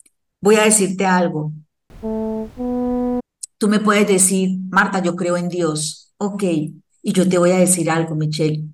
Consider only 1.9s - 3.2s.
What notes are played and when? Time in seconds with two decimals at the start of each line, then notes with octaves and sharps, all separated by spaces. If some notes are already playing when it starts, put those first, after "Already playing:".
2.03 A3
2.59 B3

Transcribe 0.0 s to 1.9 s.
Voy a decirte algo.